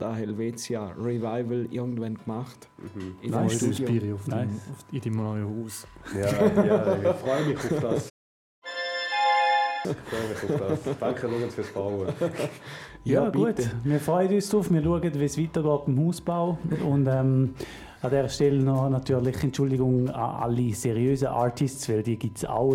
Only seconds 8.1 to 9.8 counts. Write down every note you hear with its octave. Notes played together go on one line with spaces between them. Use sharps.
C5 F5 A6
G#5